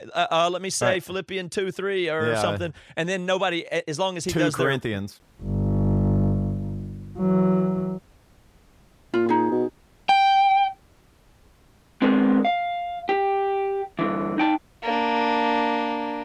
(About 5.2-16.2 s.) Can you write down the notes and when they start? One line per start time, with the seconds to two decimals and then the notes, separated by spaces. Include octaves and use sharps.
5.43 G1
7.19 E3 F#3
9.14 A#2 F4
9.29 D#4 G#4
9.51 B2
10.09 G5
12.02 G#3 B3 C4 D4 G#4 A#4
12.45 F5
13.09 G4
13.99 G2 D3 E3
14.38 D#4 G5 A5
14.83 A#3 D4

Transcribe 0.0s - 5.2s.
Uh, uh, let me say Right. Philippians two, three, or Yeah. something, and then nobody. As long as he Two does their- Corinthians.